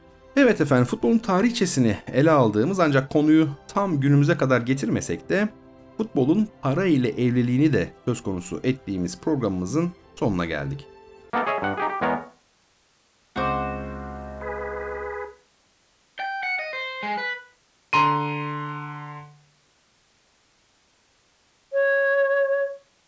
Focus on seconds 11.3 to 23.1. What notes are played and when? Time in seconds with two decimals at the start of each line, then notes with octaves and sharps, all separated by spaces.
11.33 A#3 B3 D#4 A4 A#4
11.47 G#4 C#5 D#5 E5
11.62 G2 F#5
11.77 D#4 G4 G#4
11.89 G4
12.01 E2 G#3 B3 A#4 C#5
13.36 C#2 C4 F#4 C5 D6
14.41 G#4 B4
16.20 G5
16.43 F#5
16.59 D#5
16.73 C5
17.03 G#3
17.18 B4
17.93 D3 A#5 C6 D#7
21.73 C#5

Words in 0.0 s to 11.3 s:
Evet efendim futbolun tarihçesini ele aldığımız ancak konuyu tam günümüze kadar getirmesek de futbolun para ile evliliğini de söz konusu ettiğimiz programımızın sonuna geldik.